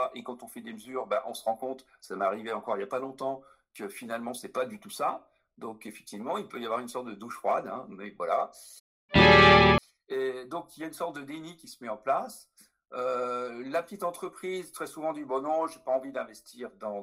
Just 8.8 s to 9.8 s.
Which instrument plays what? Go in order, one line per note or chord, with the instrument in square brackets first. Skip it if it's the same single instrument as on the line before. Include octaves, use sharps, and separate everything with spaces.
[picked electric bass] D#2 A#2 F#3 [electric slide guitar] G3 [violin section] G#4 A4 G#5 [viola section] D5